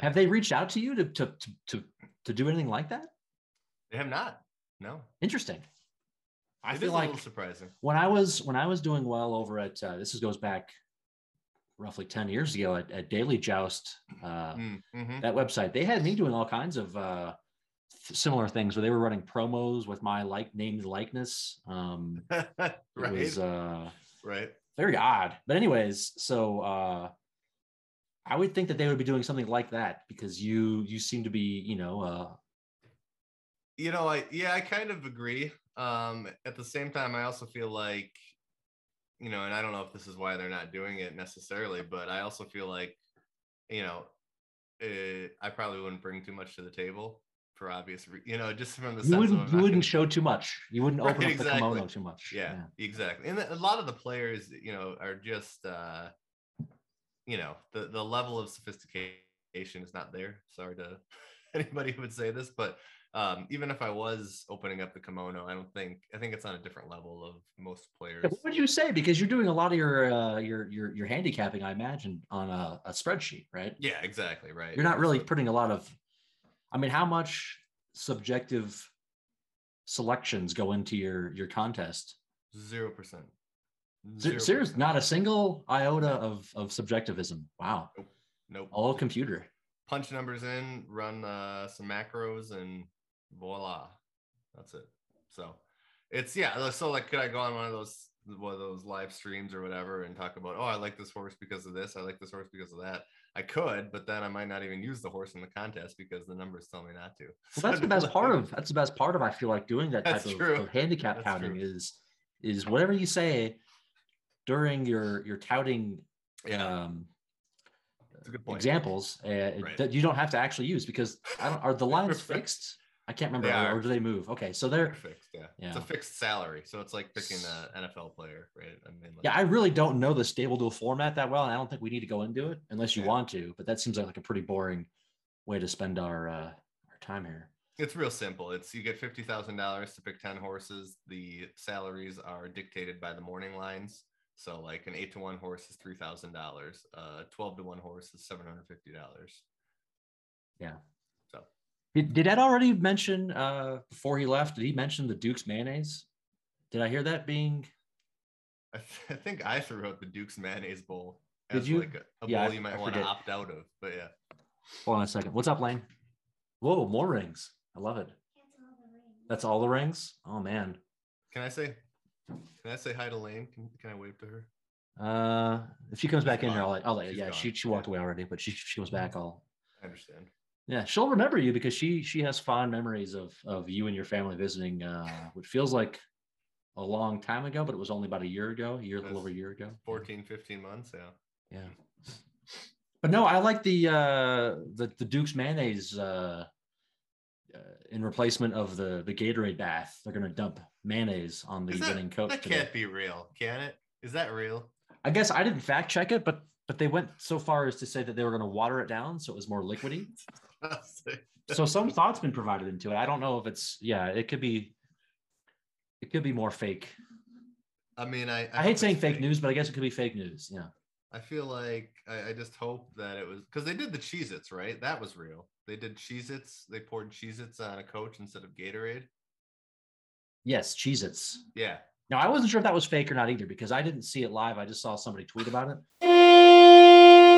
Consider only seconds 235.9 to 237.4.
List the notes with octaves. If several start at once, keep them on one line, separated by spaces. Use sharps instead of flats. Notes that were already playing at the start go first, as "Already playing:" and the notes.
F4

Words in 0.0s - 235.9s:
Have they reached out to you to to to to, to do anything like that? They have not. No. Interesting. I It feel like little surprising. when I was when I was doing well over at uh, this is, goes back roughly ten years ago at, at Daily Joust, uh, Mm, mhm. that website. They had me doing all kinds of uh, similar things where they were running promos with my like named likeness. Um, it right. was uh, right. very odd, but anyways, so uh, I would think that they would be doing something like that because you you seem to be you know uh, you know i yeah i kind of agree um at the same time i also feel like you know and i don't know if this is why they're not doing it necessarily but i also feel like you know uh, i probably wouldn't bring too much to the table for obvious re- you know just from the you wouldn't you wouldn't show too much. You wouldn't open Right, up exactly. the kimono too much. yeah, exactly and a lot of the players you know are just uh you know the the level of sophistication is not there sorry to anybody who would say this, but um, even if I was opening up the kimono, I don't think I think it's on a different level of most players. What would you say? Because you're doing a lot of your uh, your your your handicapping, I imagine, on a, a spreadsheet, right? Yeah, exactly. Right. You're not really putting a lot of. I mean, how much subjective selections go into your your contest? zero percent. Ser- Serious, not a single iota of of subjectivism. Wow, Nope. all computer. Punch numbers in, run uh, some macros, and voila, that's it. So it's yeah. So like, could I go on one of those one of those live streams or whatever and talk about? Oh, I like this horse because of this. I like this horse because of that. I could, but then I might not even use the horse in the contest because the numbers tell me not to. Well, that's the best part of that's the best part of I feel like doing that type of, of handicap That's counting true. is is whatever you say during your your touting Yeah, um, it's a good point. examples uh, Right. that you don't have to actually use because I don't, are the lines fixed? I can't remember, or, or do they move? Okay, so They're they're fixed. Yeah. Yeah. it's a fixed salary, so it's like picking an NFL player, right? I mean, like, yeah. I really don't know the stable duel format that well, and I don't think we need to go into it unless you Yeah. want to. But that seems like, like a pretty boring way to spend our uh, our time here. It's real simple. It's you get fifty thousand dollars to pick ten horses. The salaries are dictated by the morning lines. So like an eight to one horse is three thousand dollars. Uh, twelve to one horse is seven hundred fifty dollars. Yeah. So Did, did Ed already mention uh, before he left? Did he mention the Duke's mayonnaise? Did I hear that being? I, th- I think I threw out the Duke's mayonnaise bowl Did as you? like a, a Yeah, bowl I- you might want to opt out of. But yeah, Hold on a second. What's up, Lane? Whoa, more rings. I love it. That's all the rings. Oh man. can I say? Can I say hi to Lane? Can, can I wave to her? Uh, if she comes back in here, I'll let. I'll let She's yeah, gone. she she walked away already, but she she was back. I'll I understand. Yeah, she'll remember you because she she has fond memories of of you and your family visiting, uh, which feels like a long time ago, but it was only about a year ago, a year, a little over a year ago. 14, 15 months. Yeah. Yeah. But no, I like the uh the the Duke's mayonnaise uh, uh in replacement of the the Gatorade bath. They're gonna dump mayonnaise on the Is that- winning coach. That today. can't be real, can it? Is that real? I guess I didn't fact check it, but but they went so far as to say that they were going to water it down so it was more liquidy. so some thought's been provided into it. I don't know if it's yeah, it could be it could be more fake. I mean, I, I, hate saying it's fake news, but I guess it could be fake news. Yeah. I feel like I, I just hope that it was because they did the Cheez Its, right? That was real. They did Cheez Its. They poured Cheez Its on a coach instead of Gatorade. Yes, Cheez Its. Yeah. Now I wasn't sure if that was fake or not either because I didn't see it live. I just saw somebody tweet about it.